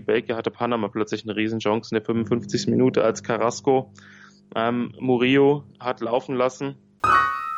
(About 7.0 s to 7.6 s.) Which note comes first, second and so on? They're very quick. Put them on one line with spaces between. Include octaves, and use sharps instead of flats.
D#6 E6 F#6 C#6 A#6